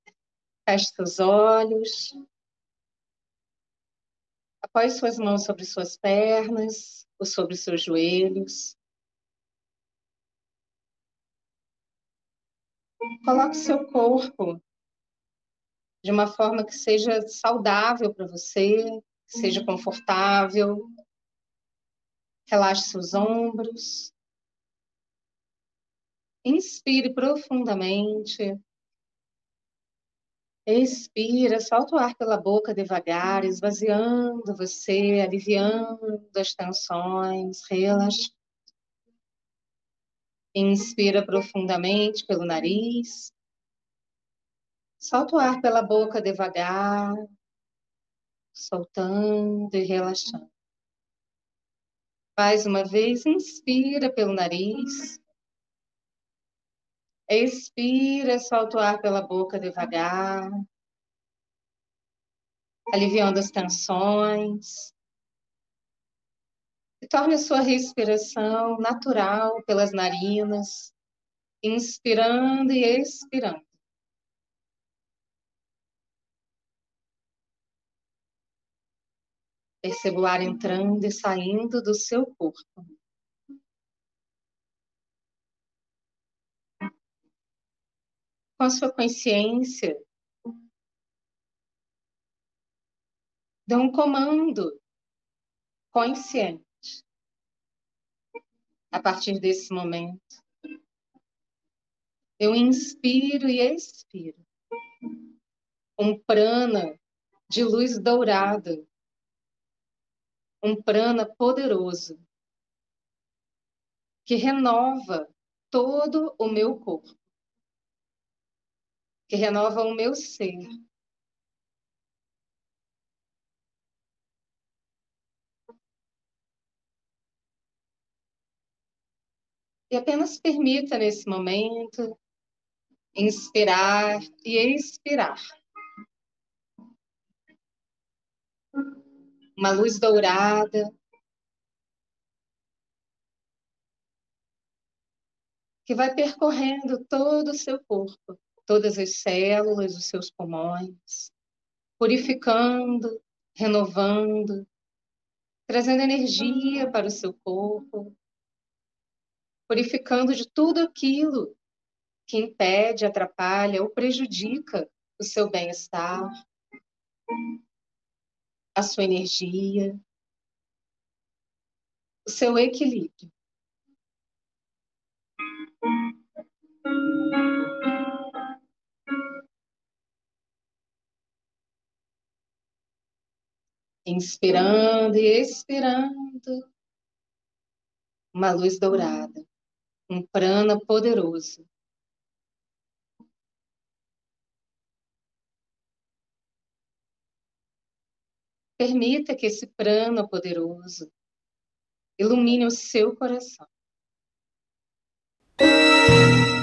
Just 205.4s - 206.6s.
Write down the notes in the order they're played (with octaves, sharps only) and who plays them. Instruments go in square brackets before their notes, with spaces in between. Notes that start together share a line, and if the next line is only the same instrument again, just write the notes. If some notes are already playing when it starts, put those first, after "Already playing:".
[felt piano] C#4 D#4 [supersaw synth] A#4 E6 [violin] B6 E7
[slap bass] B2 E3 B3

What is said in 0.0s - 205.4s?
feche seus olhos. Apoie suas mãos sobre suas pernas ou sobre seus joelhos. Coloque seu corpo de uma forma que seja saudável para você, que seja confortável. Relaxe seus ombros. Inspire profundamente. Expira, solta o ar pela boca devagar, esvaziando você, aliviando as tensões, relaxa. Inspira profundamente pelo nariz. Solta o ar pela boca devagar, soltando e relaxando. Mais uma vez, inspira pelo nariz. Expira, solta o ar pela boca devagar, aliviando as tensões. E torne a sua respiração natural pelas narinas, inspirando e expirando. Perceba o ar entrando e saindo do seu corpo. Com a sua consciência, dê um comando consciente. A partir desse momento, eu inspiro e expiro um prana de luz dourada um prana poderoso que renova todo o meu corpo, que renova o meu ser. E apenas permita nesse momento inspirar e expirar. Uma luz dourada. que vai percorrendo todo o seu corpo, todas as células dos seus pulmões, purificando, renovando, trazendo energia para o seu corpo, purificando de tudo aquilo que impede, atrapalha ou prejudica o seu bem-estar, a sua energia, o seu equilíbrio. Inspirando e expirando, uma luz dourada, um prana poderoso. Permita que esse prana poderoso ilumine o seu coração.